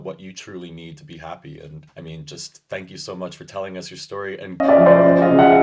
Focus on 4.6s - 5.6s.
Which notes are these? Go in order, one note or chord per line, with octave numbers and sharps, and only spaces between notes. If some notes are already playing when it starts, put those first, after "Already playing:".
Already playing: C#4 D#5 F5
D5 E5
F3
C5 D5
C#4
D#5 F5
C#3
E5 F#5